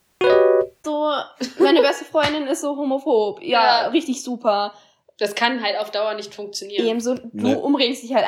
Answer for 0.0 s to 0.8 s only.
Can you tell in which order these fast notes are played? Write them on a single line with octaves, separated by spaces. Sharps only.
F#4 B4 C#5 D#5 G4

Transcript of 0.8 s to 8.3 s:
so, meine beste Freundin ist so homophob. Ja, Ja. richtig super. Das kann halt auf Dauer nicht funktionieren. Eben so, du Nee. umringst dich halt